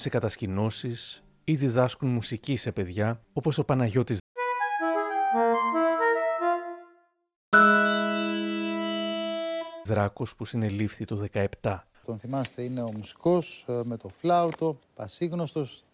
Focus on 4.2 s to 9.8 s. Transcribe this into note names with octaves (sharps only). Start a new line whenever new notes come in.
B4
G#5
E4
G#4
G5
A#3
C6
E4
A#4
E5
F4
G#3 E4 E6 F#6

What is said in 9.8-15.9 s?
Δράκος που συνελήφθη το 17. Τον θυμάστε, είναι ο μουσικός ε, με το φλάουτο, πασίγνωστος,